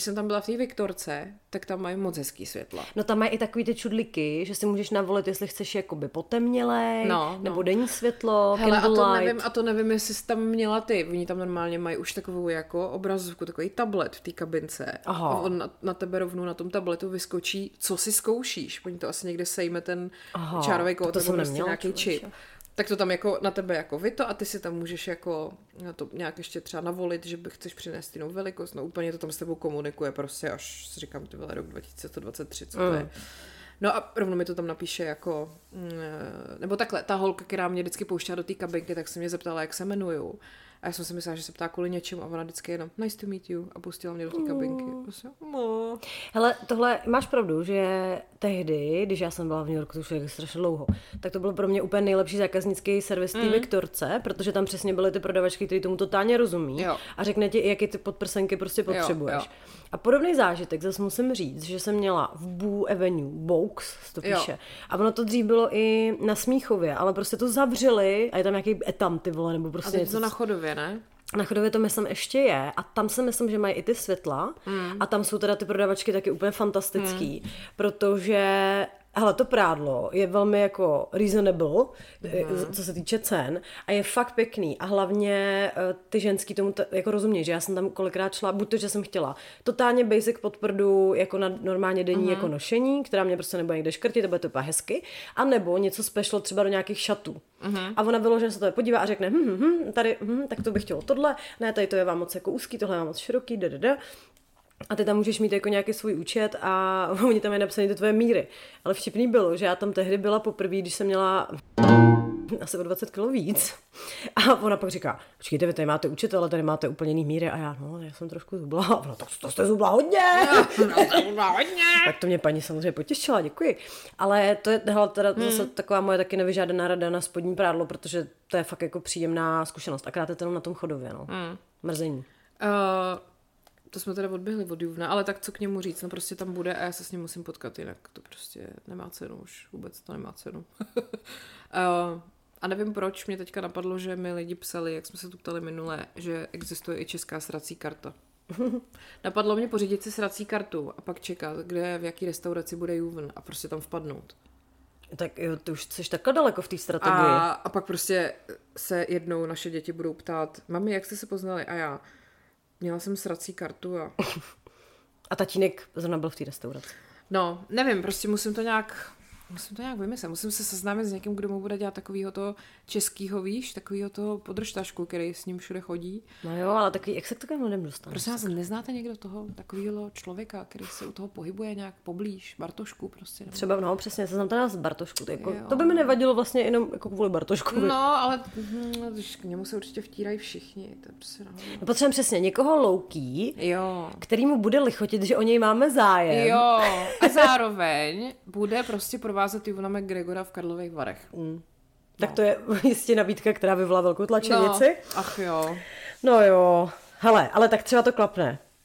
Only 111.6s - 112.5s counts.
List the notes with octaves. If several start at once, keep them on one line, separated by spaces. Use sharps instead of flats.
A#2
G2
A#2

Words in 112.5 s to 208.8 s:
asi o 20 kg víc. A ona pak říká, počkejte, vy tady máte účet, ale tady máte úplně jiný míry. A já, no, já jsem trošku zubla. A ona, tak to jste zubla hodně. tak to mě paní samozřejmě potěšila, děkuji. Ale to je hele, teda hmm. zase taková moje taky nevyžádaná rada na spodní prádlo, protože to je fakt jako příjemná zkušenost. Akrát je to na tom chodově, no. Hmm. Mrzení. Uh, to jsme teda odběhli od Juvna, ale tak co k němu říct, no prostě tam bude a já se s ním musím potkat, jinak to prostě nemá cenu už, vůbec to nemá cenu. uh, a nevím proč, mě teďka napadlo, že mi lidi psali, jak jsme se tu ptali minule, že existuje i česká srací karta. Napadlo mě pořídit si srací kartu a pak čekat, kde v jaký restauraci bude Juven a prostě tam vpadnout. Tak jo, ty už jsi takhle daleko v té strategii. A, a pak prostě se jednou naše děti budou ptát, mami, jak jste se poznali? A já, měla jsem srací kartu a A tatínek zrovna byl v té restauraci. No, nevím, prostě musím to nějak Musím to nějak vymyslet. Musím se seznámit s někým, kdo mu bude dělat takovýho toho českýho, víš, takovýho toho podržtašku, který s ním všude chodí. No jo, ale takový, jak se k takovým lidem dostane? Prosím vás, neznáte někdo toho takového člověka, který se u toho pohybuje nějak poblíž, Bartošku prostě? Nebo... Třeba, no přesně, se znám teda z Bartošku. To, jako, Jo. to by mi nevadilo vlastně jenom jako kvůli Bartošku. No, ale hm, k němu se určitě vtírají všichni. To je prostě hovno. No, potřebujeme přesně někoho louký, Jo. který mu bude lichotit, že o něj máme zájem. Jo, a zároveň bude prostě provázet Ivana McGregora v Karlových Varech. Tak to je jistě nabídka, která vyvolá velkou tlačenici. ach jo. No jo. Hele, ale tak třeba to klapne.